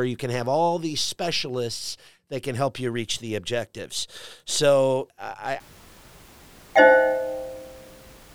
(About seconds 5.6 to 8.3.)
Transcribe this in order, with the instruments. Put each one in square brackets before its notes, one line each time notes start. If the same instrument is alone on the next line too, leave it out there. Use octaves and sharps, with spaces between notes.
[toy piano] D#4 C5 D#5 E5 G5